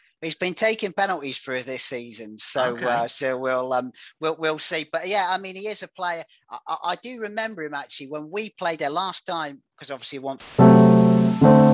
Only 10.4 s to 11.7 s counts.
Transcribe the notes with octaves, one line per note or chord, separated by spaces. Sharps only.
C3 F#3 A3 C4 A4
D3 A3 C4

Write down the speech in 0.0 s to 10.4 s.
He's been taking penalties for this season, so okay. uh, so we'll um we'll we'll see. But yeah, I mean, he is a player. I, I do remember him actually when we played there last time because obviously want